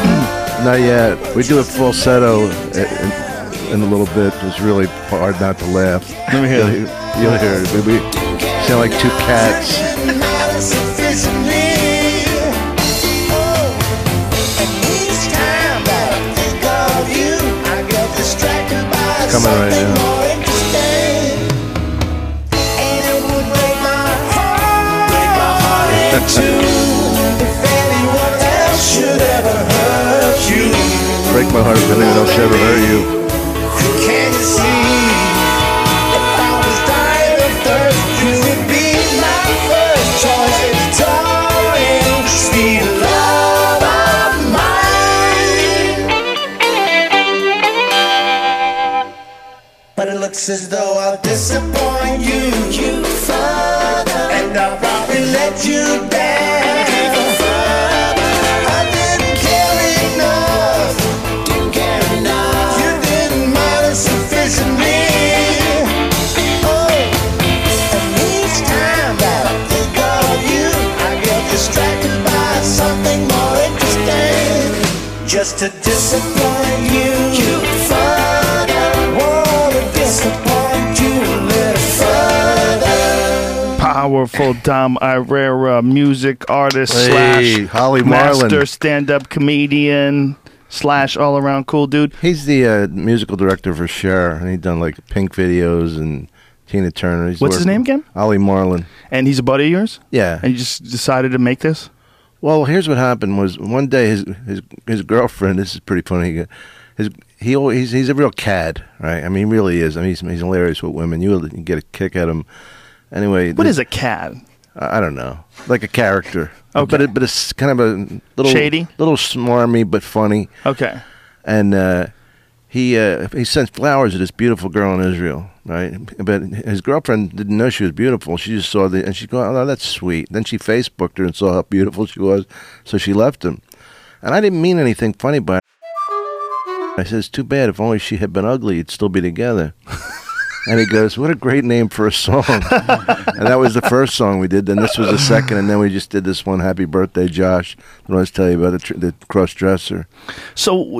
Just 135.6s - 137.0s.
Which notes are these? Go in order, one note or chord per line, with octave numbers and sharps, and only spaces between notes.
E5
D6
G#4
D5
D6
C6
F#4
E4